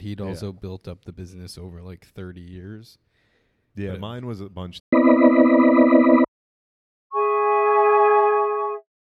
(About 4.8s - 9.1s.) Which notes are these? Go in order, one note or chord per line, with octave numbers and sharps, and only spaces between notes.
B3 C4 E4 D5 D#5 B5
G#4 E5 G#5 C#6